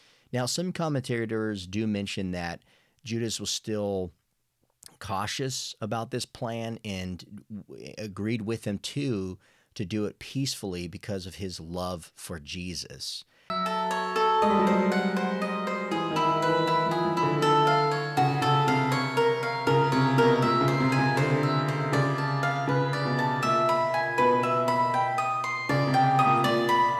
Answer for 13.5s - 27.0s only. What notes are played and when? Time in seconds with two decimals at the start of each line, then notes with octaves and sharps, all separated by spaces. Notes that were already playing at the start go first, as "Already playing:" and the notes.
Already playing: F#3 E5
13.66 A4
13.91 C#5
14.16 A4
14.42 G#3 D#5
14.50 G3
14.59 F#3
14.67 G3 C5
14.92 F#5
15.16 C5
15.42 D#5
15.67 C5
15.91 E3 G#4
16.11 D#3
16.16 E4
16.29 D#3
16.42 B4
16.48 E3
16.67 E4
16.86 F3
16.91 G#4
17.05 F3
17.17 E4
17.23 D3
17.42 A4
17.67 F5
17.91 C#5
18.17 C#3 F#4
18.42 C#3 A4
18.67 C3 F5
18.92 C#5
19.17 A#4
19.43 F5
19.67 C#3 A#4
19.92 C3 C#5
20.17 B2 A#4
20.42 A#2 E5
20.61 C#3
20.68 C5
20.80 C3
20.92 G#5
20.99 C3
21.17 D3 C5
21.43 E5
21.68 C5
21.92 C#3 D5
22.18 A5
22.43 F5
22.67 C#3 B4
22.93 D5
23.05 B2
23.19 A5
23.43 A#2 E5
23.69 B5
23.94 G#5
24.18 B2 B4
24.43 E5
24.68 B5
24.94 G5
25.18 D#6
25.44 C6
25.69 C#3 D5
25.87 C3
25.94 G5
26.19 D#6
26.26 A#2
26.44 A#2 D5
26.69 B5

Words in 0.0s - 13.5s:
Now, some commentators do mention that Judas was still cautious about this plan and agreed with them too to do it peacefully because of his love for Jesus.